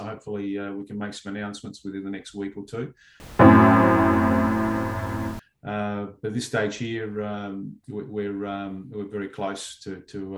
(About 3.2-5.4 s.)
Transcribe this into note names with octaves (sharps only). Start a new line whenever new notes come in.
F#2 A2 C4